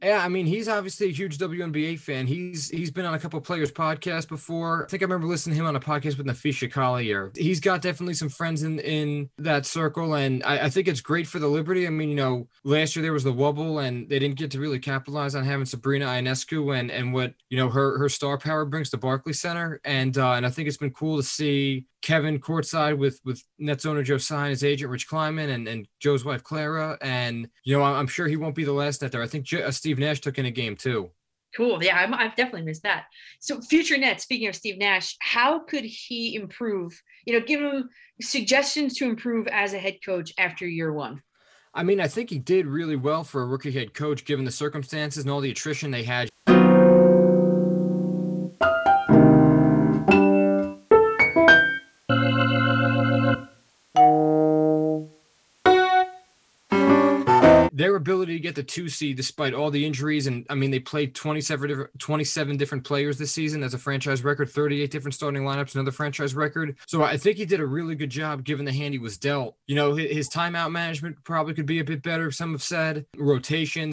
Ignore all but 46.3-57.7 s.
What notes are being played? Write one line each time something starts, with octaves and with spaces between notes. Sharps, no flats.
D#3 F#3 B3 C4 D#4 F4
E5 D#6 F6
G5
D2 C3 D#3
G3 D4 E7
A4
C#7
E4
G6
A#2 C#4 C5 F5 E6 F#6
D#3 F#5
F#4
G3 C#4
G3 D4
B2 A5
E2 E3 C4 D#5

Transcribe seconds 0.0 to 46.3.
Yeah, I mean, he's obviously a huge WNBA fan. He's he's been on a couple players' podcasts before. I think I remember listening to him on a podcast with Napheesa Collier. He's got definitely some friends in in that circle, and I, I, think it's great for the Liberty. I mean, you know, last year there was the wubble, and they didn't get to really capitalize on having Sabrina Ionescu and and what you know her her star power brings to Barclays Center, and uh, and I think it's been cool to see Kevin courtside with with Nets owner Joe Tsai, his agent Rich Kleiman, and and Joe's wife Clara, and you know I'm sure he won't be the last net there. I think uh, Steve Nash took in a game too. Cool. Yeah, i have definitely missed that. So, future Nets. Speaking of Steve Nash, how could he improve? You know, give him suggestions to improve as a head coach after year one. I mean, I think he did really well for a rookie head coach, given the circumstances and all the attrition they had.